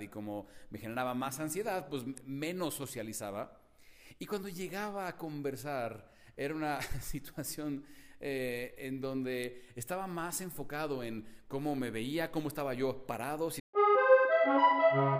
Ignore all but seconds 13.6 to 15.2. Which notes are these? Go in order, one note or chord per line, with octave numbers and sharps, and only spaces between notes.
G#4
C5
E5
C#4
B5
E5
C#3